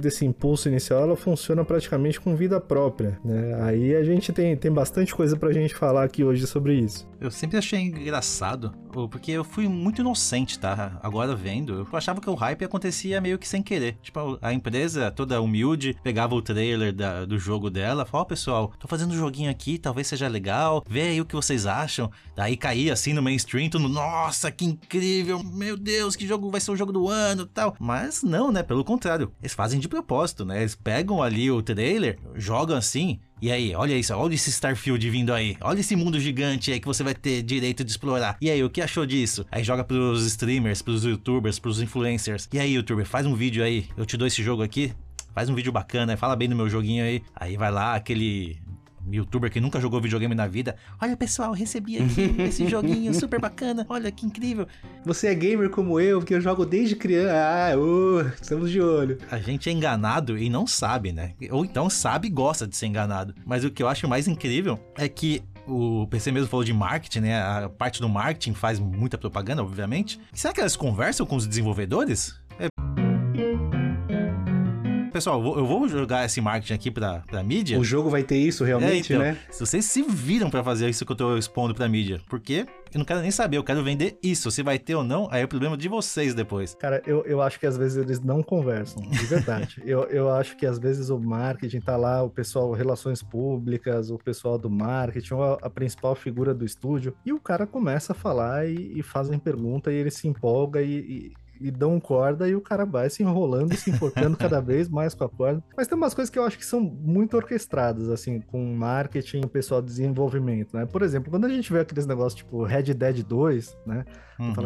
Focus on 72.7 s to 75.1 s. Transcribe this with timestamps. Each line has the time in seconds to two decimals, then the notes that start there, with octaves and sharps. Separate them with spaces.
72.78 C#2
72.97 B2 F#3 A#3
73.15 B2
73.35 C#4
73.38 A#3
73.53 D#2
73.72 C#3 F3 B3
73.91 F2
74.09 F3 G#3
74.28 F#2
74.47 C#3 F#3
74.65 A#2
74.85 G#3 B3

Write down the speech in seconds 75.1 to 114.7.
pessoal, eu vou jogar esse marketing aqui pra, pra mídia. O jogo vai ter isso realmente, é, então, né? Se vocês se viram para fazer isso que eu tô expondo pra mídia. Porque eu não quero nem saber, eu quero vender isso. Se vai ter ou não, aí é o problema de vocês depois. Cara, eu, eu acho que às vezes eles não conversam, de verdade. eu, eu acho que às vezes o marketing tá lá, o pessoal, relações públicas, o pessoal do marketing, a, a principal figura do estúdio, e o cara começa a falar e, e fazem pergunta e ele se empolga e, e e dão corda e o cara vai se enrolando e se enforcando cada vez mais com a corda. Mas tem umas coisas que eu acho que são muito orquestradas, assim, com marketing e pessoal de desenvolvimento, né? Por exemplo, quando a gente vê aqueles negócios tipo Red Dead 2, né? Uhum. Fala